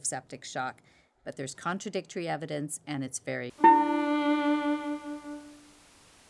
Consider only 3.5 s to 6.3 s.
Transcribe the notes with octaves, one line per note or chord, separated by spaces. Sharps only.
D4 E4